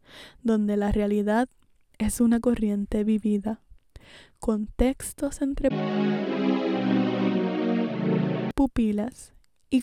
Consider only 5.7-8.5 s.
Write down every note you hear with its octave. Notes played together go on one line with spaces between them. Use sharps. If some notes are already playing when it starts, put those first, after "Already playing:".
Already playing: D#3 G#3 C#4 F#4
G3 C4 E4 G#4
B2 G3 C4 D#4 F#4
F#3 A#3 D#4
C3 D#3 F#3 A3